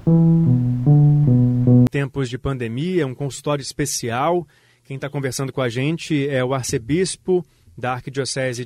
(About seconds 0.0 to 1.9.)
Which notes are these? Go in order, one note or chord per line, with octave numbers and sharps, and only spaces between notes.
E3
B2
D3
B2
B2